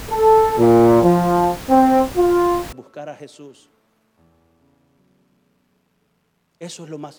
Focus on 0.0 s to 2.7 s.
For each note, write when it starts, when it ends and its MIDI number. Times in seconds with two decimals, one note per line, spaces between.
0.10 0.54 69
0.58 0.99 46
1.03 1.51 53
1.70 2.01 60
2.17 2.58 65